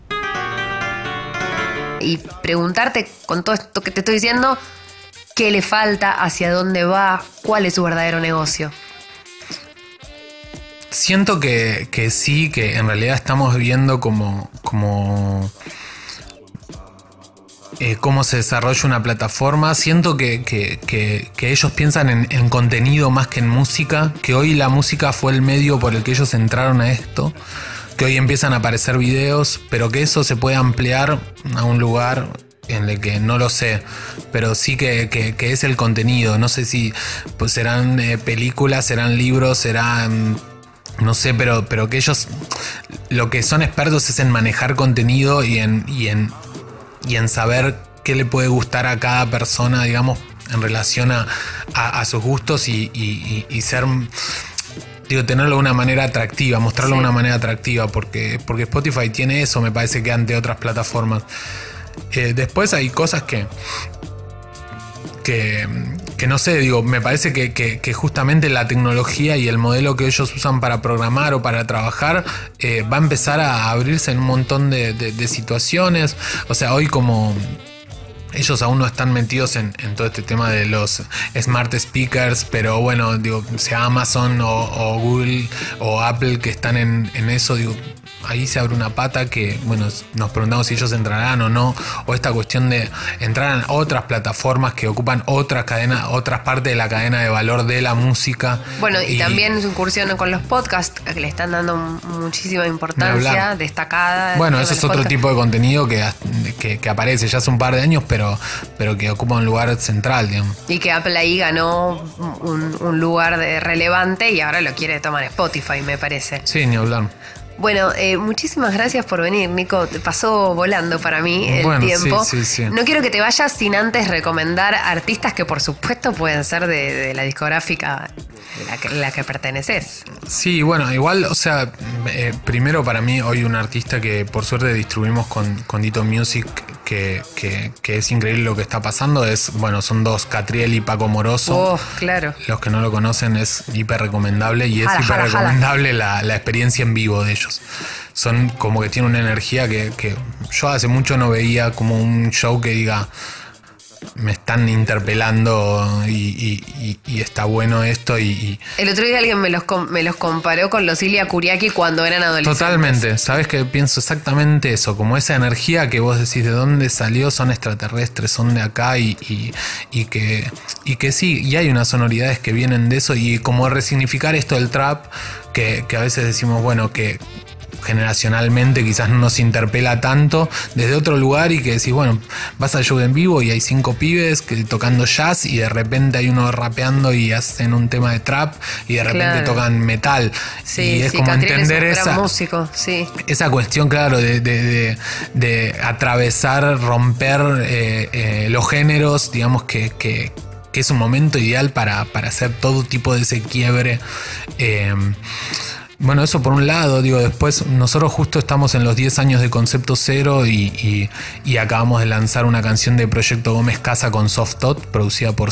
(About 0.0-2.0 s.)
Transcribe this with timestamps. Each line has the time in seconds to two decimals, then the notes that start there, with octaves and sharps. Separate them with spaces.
0.11 G#4
0.23 G4
0.34 A#2 F#4
0.51 G3
0.57 G4
0.70 G3
0.81 F4
0.87 A#2
1.04 D3 F#4
1.23 D3
1.34 F4
1.40 F#3 F#4
1.52 E4
1.57 A3 F4
1.76 D3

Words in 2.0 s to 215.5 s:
Y preguntarte con todo esto que te estoy diciendo, ¿qué le falta? ¿Hacia dónde va? ¿Cuál es su verdadero negocio? Siento que, que sí, que en realidad estamos viendo como, como eh, cómo se desarrolla una plataforma. Siento que, que- que- ellos piensan en, en contenido más que en música, que hoy la música fue el medio por el que ellos entraron a esto, que hoy empiezan a aparecer videos, pero que eso se puede ampliar a un lugar en el que no lo sé, pero sí que, que- es el contenido. No sé si pues, serán eh, películas, serán libros, serán no sé, pero, pero que ellos lo que son expertos es en manejar contenido y en, y en, y en saber qué le puede gustar a cada persona, digamos, en relación a, a- sus gustos y- y- y ser, digo, tenerlo de una manera atractiva, mostrarlo Sí. de una manera atractiva, porque, porque Spotify tiene eso, me parece que ante otras plataformas. Eh, después hay cosas que, que, que no sé, digo, me parece que, que- que justamente la tecnología y el modelo que ellos usan para programar o para trabajar eh, va a empezar a abrirse en un montón de, de- de situaciones. O sea, hoy como ellos aún no están metidos en, todo este tema de los smart speakers, pero bueno, digo, sea Amazon o, o Google o Apple que están en, en eso, digo, ahí se abre una pata que, bueno, nos preguntamos si ellos entrarán o no, o esta cuestión de entrar en otras plataformas que ocupan otras cadenas, otras partes de la cadena de valor de la música. Bueno, y, también su incursión con los podcasts, que le están dando muchísima importancia, destacada. Bueno, en eso es otro podcasts. tipo de contenido que, que, que aparece ya hace un par de años, pero, pero que ocupa un lugar central, digamos. Y que Apple ahí ganó un, un lugar de relevante y ahora lo quiere tomar Spotify, me parece. Sí, ni hablar. Bueno, eh, muchísimas gracias por venir, Nico. Te pasó volando para mí el Bueno, tiempo. sí, sí, sí. No quiero que te vayas sin antes recomendar artistas que por supuesto pueden ser de, de la discográfica la que, la que perteneces. Sí, bueno, igual, o sea, eh, primero para mí hoy un artista que por suerte distribuimos con, con Dito Music, que, que- que es increíble lo que está pasando, es, bueno, son dos, Catriel y Paco Moroso. Oh, claro. Los que no lo conocen es hiper recomendable y es Jala, hiper jala, jala. recomendable la, la experiencia en vivo de ellos. Son como que tienen una energía que, que yo hace mucho no veía como un show que diga me están interpelando y, y- y- y está bueno esto y- El otro día alguien me los, me los comparó con los Ilya Kuriaki cuando eran adolescentes. Totalmente, sabes que pienso exactamente eso, como esa energía que vos decís de dónde salió, son extraterrestres, son de acá y, que, y que sí, y hay unas sonoridades que vienen de eso y como resignificar esto del trap, que, que a veces decimos, bueno, que, generacionalmente quizás no nos interpela tanto desde otro lugar y que decís, bueno, vas al show en vivo y hay cinco pibes que, tocando jazz y de repente hay uno rapeando y hacen un tema de trap y de repente Claro. tocan metal. Sí, y es sí, como entender es un gran esa, músico, sí. esa cuestión, claro, de, de- de- de atravesar, romper eh, eh, los géneros, digamos que, que- que es un momento ideal para, para hacer todo tipo de ese quiebre. Eh, bueno, eso por un lado, digo, después nosotros justo estamos en los 10 años de Concepto Cero y, y- y acabamos de lanzar una canción de Proyecto Gómez Casa con Soft Tot, producida por